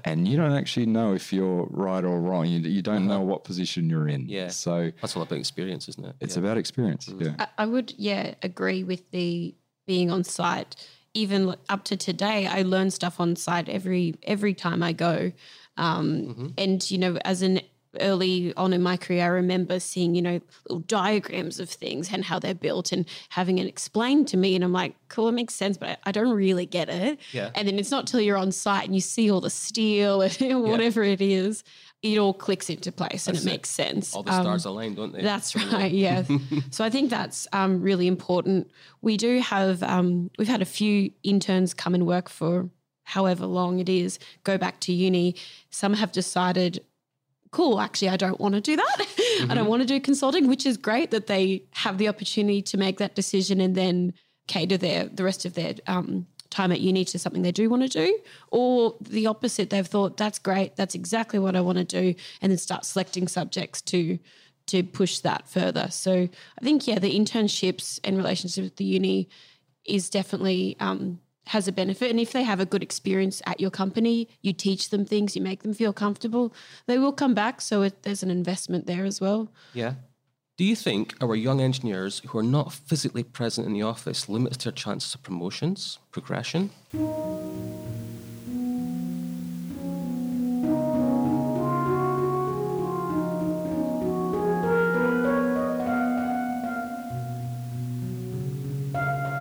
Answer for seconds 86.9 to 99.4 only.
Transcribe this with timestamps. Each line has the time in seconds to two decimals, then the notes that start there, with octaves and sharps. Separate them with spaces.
86.93 A#2 D#4
87.24 F#3
87.55 A#2
87.86 A#2
88.17 A#2
88.47 B3
88.78 F3
89.09 F3
89.39 F3
89.70 F3 C#4
90.02 B3
90.32 B3
90.63 C#3 D#4
90.93 B3 C#4
91.24 C#3 D#4
91.55 C#3 F4
91.86 C#3 F#4
92.18 C#3 F#4
92.47 F3 G#4
92.70 F#4
92.78 F3 F4
93.09 F3 D#4
93.40 F3 D#4
93.65 C#4
93.71 B3 D#4
94.01 F3 F#4
94.33 F3 G#4
94.63 F3 A#4
94.94 B3 B4
95.25 B3 C#5
95.56 B3 D#5
95.80 F#5
95.86 B3 F5
96.17 C#4 F#5
96.48 A#3
96.64 F5
96.78 C#4
97.10 B2
97.40 B2
97.72 B2
98.02 F#3
98.32 C#3
98.64 C#3
98.95 C#3 F5
99.25 C#3 F5